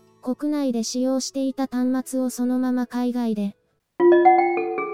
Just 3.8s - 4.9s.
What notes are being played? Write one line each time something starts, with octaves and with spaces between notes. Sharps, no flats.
F4
D#5
F#5
G5
A4
G#4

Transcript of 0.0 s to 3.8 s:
国内で使用していた端末をそのまま海外で、